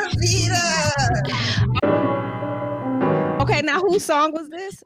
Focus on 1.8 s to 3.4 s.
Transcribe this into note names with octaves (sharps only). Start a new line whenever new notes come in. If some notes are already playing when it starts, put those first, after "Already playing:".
B1 A2 E3 G3 D4
C#4
D4
D4
C4
G#1 G2 D#3 F#3 B3 C#4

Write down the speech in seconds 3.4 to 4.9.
Okay, now whose song was this?